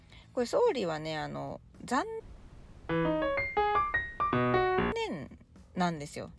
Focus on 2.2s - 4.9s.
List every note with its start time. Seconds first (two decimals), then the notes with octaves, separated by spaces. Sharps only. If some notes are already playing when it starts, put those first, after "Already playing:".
2.89 E3
3.05 D#4
3.22 C#5
3.37 C7
3.57 G#4
3.75 D6
3.94 A#6
4.20 D6
4.33 B2
4.54 F#4
4.78 A#1